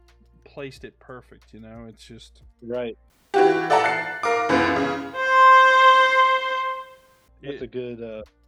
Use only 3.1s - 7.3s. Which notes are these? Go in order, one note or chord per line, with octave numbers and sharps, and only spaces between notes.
E3 F#4 G4
A4 D5 E5 F#5 A5 A#5
F#6 A6 C7
A#4 F5 D6
C#2 F#2 E3 B3
C#3
C5 C6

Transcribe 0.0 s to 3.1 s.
placed it perfect. You know, it's just right.